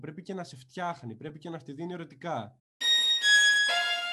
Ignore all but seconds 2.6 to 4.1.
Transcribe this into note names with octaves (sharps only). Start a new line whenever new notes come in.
A#6
G#6
F5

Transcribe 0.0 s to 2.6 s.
Πρέπει και να σε φτιάχνει, πρέπει και να στη δίνει ερωτικά.